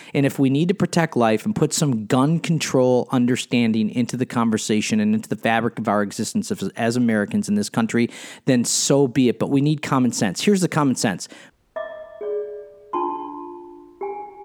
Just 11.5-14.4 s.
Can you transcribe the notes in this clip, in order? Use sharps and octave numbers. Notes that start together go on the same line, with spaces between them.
D#5 E5 D6
G#4 D5
D4 F4 A5 C6
G4 G#5